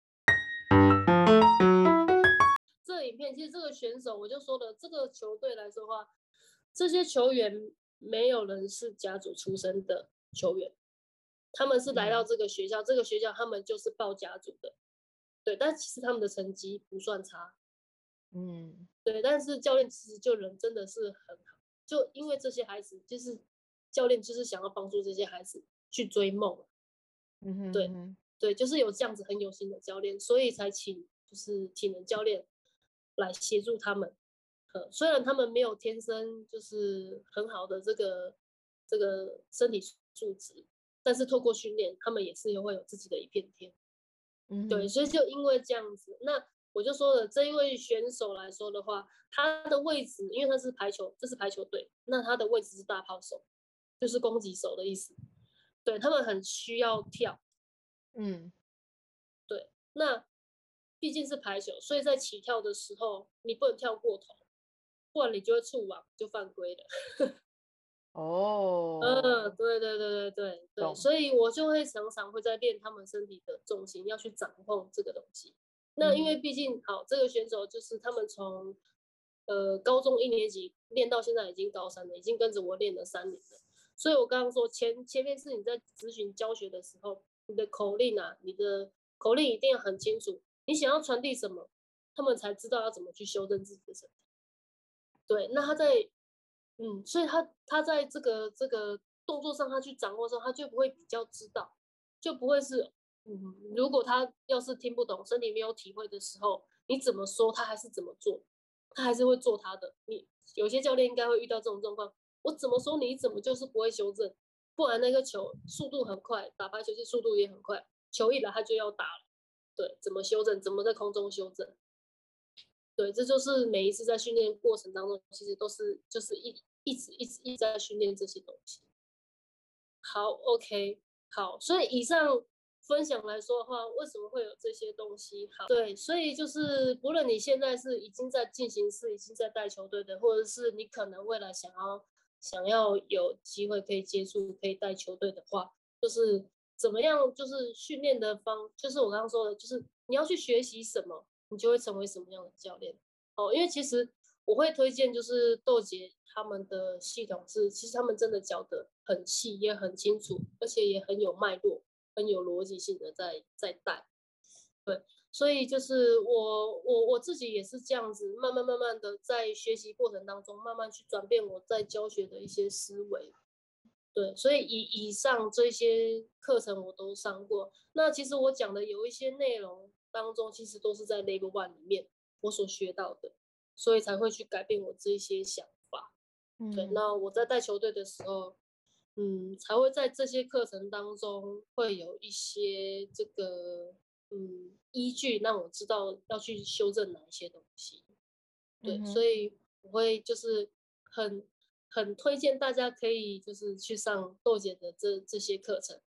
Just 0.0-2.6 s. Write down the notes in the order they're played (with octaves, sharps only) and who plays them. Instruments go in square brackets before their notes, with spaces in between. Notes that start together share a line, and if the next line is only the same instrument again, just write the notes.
[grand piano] A#6
G2
E6
F3
A3
A#5
F#3
E4
F#4
G#6
C#6